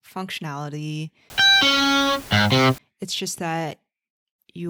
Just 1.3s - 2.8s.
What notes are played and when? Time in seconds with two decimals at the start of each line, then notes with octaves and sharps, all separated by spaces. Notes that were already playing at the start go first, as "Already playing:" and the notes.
1.39 G5
1.62 C#4
2.32 G#2
2.52 C3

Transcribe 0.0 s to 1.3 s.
functionality.